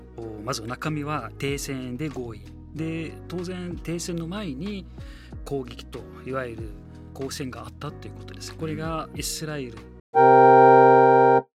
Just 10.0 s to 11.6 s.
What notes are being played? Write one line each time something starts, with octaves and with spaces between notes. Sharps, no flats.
C3 A#4 G5